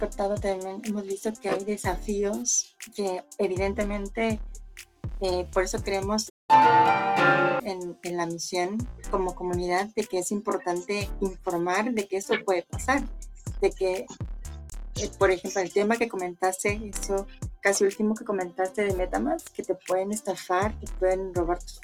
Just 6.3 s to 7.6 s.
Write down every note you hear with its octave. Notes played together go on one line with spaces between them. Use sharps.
C3 C4 D5 A5
A2 C3 A#3
G3 G5
D3 G3 G#3 C#4 F4 C5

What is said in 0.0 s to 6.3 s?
contado también hemos visto que hay desafíos que evidentemente eh, por eso creemos